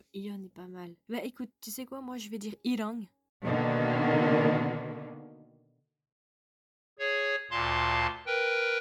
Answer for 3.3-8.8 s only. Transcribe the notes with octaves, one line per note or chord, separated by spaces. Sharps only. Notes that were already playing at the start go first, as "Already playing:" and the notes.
B2 D3 D#3 A#3
G#4 C#5
D2 A#2 F5 A5 C6
A#4 B4 G5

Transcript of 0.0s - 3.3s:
Ion est pas mal. Bah écoute, tu sais quoi, moi je vais dire Irang.